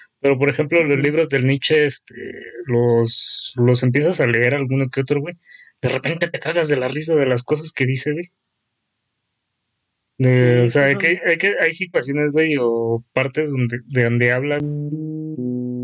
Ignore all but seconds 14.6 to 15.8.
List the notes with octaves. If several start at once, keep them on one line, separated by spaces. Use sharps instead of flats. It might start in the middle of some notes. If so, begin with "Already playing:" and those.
Already playing: D3
D#3
B2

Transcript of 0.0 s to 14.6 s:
Pero por ejemplo, los libros del Nietzsche, este, los, los empiezas a leer alguno que otro, güey, de repente te cagas de la risa de las cosas que dice, güey. o sea, hay, que, hay, que, hay situaciones, güey, o partes donde, de donde habla,